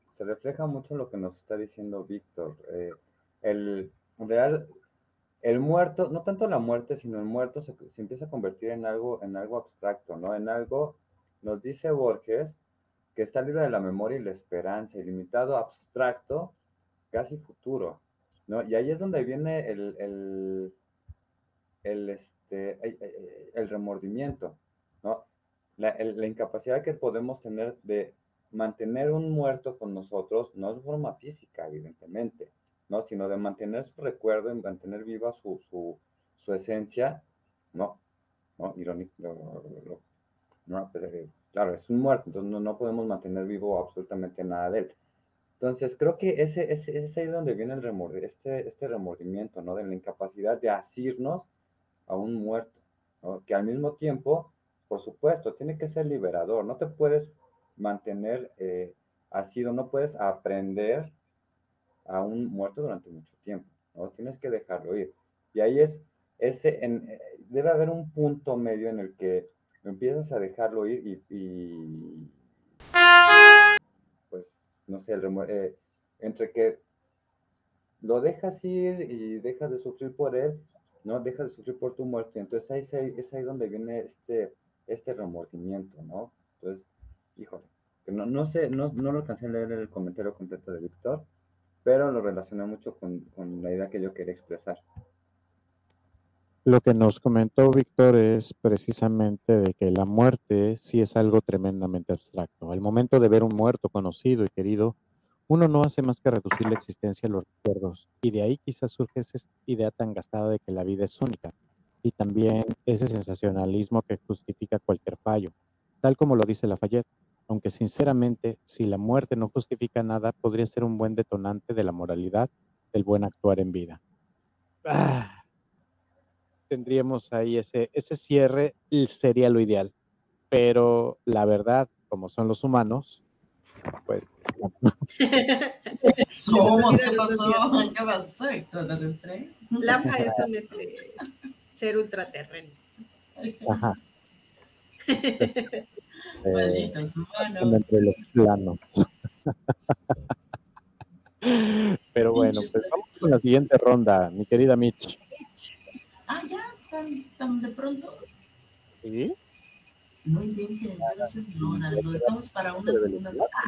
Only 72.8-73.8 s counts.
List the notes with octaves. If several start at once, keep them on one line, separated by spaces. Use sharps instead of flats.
F4
G#4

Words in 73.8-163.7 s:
pues, no sé, el, eh, entre que lo dejas ir y dejas de sufrir por él, ¿no? Dejas de sufrir por tu muerte. Entonces ahí es ahí donde viene este, este remordimiento, ¿no? Entonces, híjole, que no, no sé, no, no lo alcancé a leer el comentario completo de Víctor, pero lo relacioné mucho con, con la idea que yo quería expresar. Lo que nos comentó Víctor es precisamente de que la muerte sí es algo tremendamente abstracto. Al momento de ver un muerto conocido y querido, uno no hace más que reducir la existencia a los recuerdos. Y de ahí quizás surge esa idea tan gastada de que la vida es única. Y también ese sensacionalismo que justifica cualquier fallo, tal como lo dice Lafayette aunque sinceramente, si la muerte no justifica nada, podría ser un buen detonante de la moralidad del buen actuar en vida. Ah, tendríamos ahí ese, ese cierre sería lo ideal. Pero la verdad, como son los humanos, pues... Somos, ¿qué pasó? ¿Qué pasó, extraterrestre? Lafa es un este, ser ultraterreno. Ajá. Malditos humanos. Entre los planos. Pero bueno, pues vamos con la siguiente ronda, mi querida Mitch. Ah, ya, tan, tan de pronto. ¿Sí? No inventen, entonces no, lo dejamos para una segunda parte.